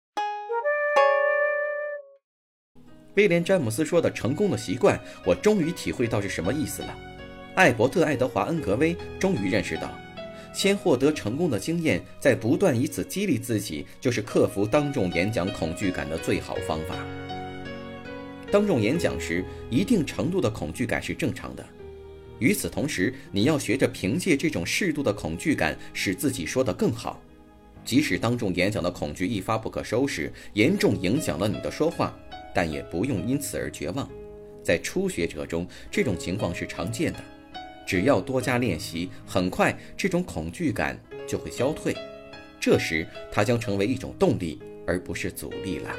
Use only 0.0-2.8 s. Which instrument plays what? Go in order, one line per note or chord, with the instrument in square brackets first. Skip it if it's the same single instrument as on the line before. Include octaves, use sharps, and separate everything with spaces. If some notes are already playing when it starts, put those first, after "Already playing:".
[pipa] G#4
[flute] A#4
D5
[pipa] G#4 C#5